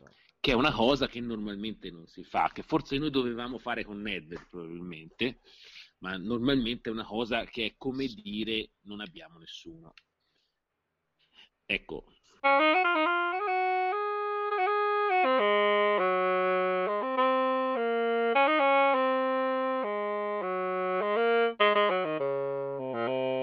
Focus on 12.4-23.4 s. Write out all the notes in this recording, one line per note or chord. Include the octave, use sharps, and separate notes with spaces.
C#4
D#4
F#4
F4
D#4
F4
F#4
G#4
F#4
G#4
G#4
F#4
G#4
F#4
C4
G#3
F#3
G#3
C4
C4
A#3
C#4
D#4
C#4
C4
G#3
F#3
G#3
A#3
G#3
G#3
F#3
D#3
C#3
C3
A#2
C3